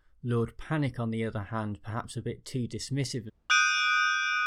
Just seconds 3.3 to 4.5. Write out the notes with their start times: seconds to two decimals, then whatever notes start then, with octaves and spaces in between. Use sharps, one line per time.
3.50 D#6 F#6 G6 D7 D#7